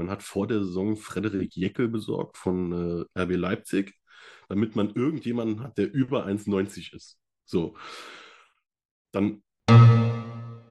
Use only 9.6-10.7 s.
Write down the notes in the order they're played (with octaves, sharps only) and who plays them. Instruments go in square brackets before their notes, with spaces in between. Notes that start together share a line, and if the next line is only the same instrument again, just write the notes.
[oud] A#2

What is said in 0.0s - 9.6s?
Man hat vor der Saison Frederik Jeckel besorgt von äh, RB Leipzig, damit man irgendjemanden hat, der über 1,90 ist. So. Dann